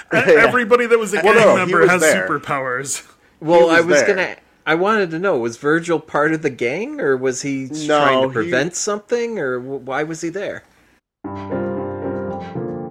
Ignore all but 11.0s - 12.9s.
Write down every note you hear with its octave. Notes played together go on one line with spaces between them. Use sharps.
G2
G3 C4 F4 A#4
G2
G3 C4 F4 A#4
F2
D3 F3 A#3 F4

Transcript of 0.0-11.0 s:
e- everybody that was a Well, gang no, member was has there. superpowers. Well, I was was there. gonna. I wanted to know: was Virgil part of the gang, or was he No, trying to he- prevent something, or why was he there?